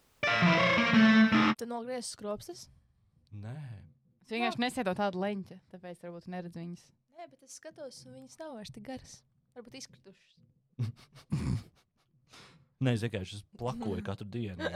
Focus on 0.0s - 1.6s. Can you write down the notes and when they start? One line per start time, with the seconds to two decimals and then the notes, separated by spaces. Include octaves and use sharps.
0.24 D5 F5
0.42 F3 E4
0.58 C5 C#5
0.78 A#3
0.94 A3
1.32 A3 D#4